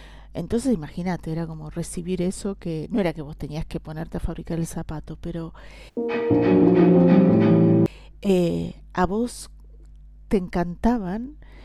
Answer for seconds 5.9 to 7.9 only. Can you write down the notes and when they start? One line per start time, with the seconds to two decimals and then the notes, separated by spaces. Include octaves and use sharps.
5.97 A#3
6.14 A#3
6.30 A#1
6.46 F#3
6.63 F3
6.79 F3
6.95 C4
7.11 G3
7.28 A2
7.45 E3